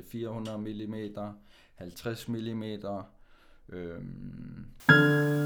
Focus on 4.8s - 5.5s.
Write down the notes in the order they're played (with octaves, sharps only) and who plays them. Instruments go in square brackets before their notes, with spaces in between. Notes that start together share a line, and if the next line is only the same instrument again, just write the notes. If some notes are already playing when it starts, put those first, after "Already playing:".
[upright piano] D3 F6 G#6